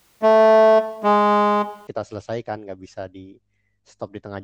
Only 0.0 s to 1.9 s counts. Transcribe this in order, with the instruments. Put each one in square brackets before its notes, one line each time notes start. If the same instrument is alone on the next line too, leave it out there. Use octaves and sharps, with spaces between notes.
[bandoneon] A3
G#3